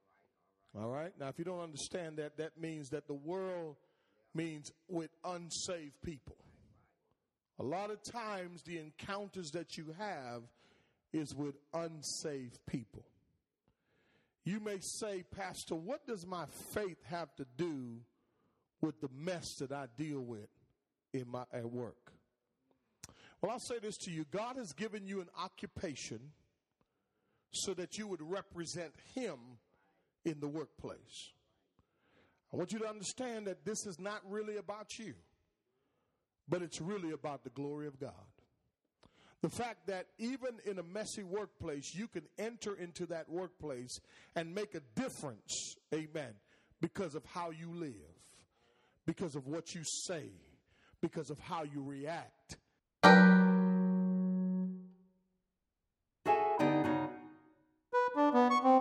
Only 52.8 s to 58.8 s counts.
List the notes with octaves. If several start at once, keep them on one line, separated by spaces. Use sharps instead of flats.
F#3 G4 A#4 B4
F#4 G#4 A4 E5 G#5
D3 B3 D#4 G4 D5 G5
C#3 D#4 F#4
B4
D4
B3
C#6
C4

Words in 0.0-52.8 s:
All right? Now, if you don't understand that, that means that the world means with unsaved people. A lot of times, the encounters that you have is with unsaved people. You may say, Pastor, what does my faith have to do with the mess that I deal with in my at work? Well, I'll say this to you God has given you an occupation so that you would represent Him in the workplace. I want you to understand that this is not really about you but it's really about the glory of God. The fact that even in a messy workplace, you can enter into that workplace and make a difference, amen, because of how you live. because of what you say, because of how you react